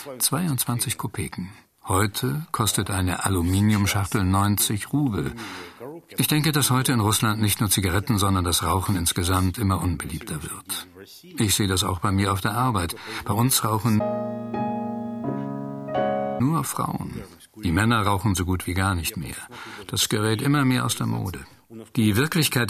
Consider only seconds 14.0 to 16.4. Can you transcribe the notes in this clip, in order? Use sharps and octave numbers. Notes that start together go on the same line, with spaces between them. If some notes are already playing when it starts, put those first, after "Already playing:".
Already playing: A#2 G#3 D#5 G#5
A#2 G#3 D#5 G#5
C#3 G#3
D#5
C#3 G#3 C#5 F#5